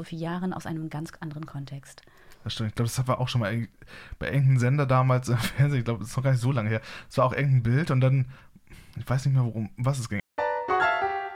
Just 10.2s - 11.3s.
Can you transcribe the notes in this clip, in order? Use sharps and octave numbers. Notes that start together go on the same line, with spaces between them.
B4 D5 A5 A#5
F#4 G#4 F#5 C#6
E5 F5 A5 E6 F6 G#6
G4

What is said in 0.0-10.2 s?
vielen Jahren aus einem ganz anderen Kontext. Das stimmt. Ich glaube, das war auch schon mal bei irgendeinem Sender damals im Fernsehen. Ich glaube, das ist noch gar nicht so lange her. Es war auch irgendein Bild und dann ich weiß nicht mehr, worum, was es ging.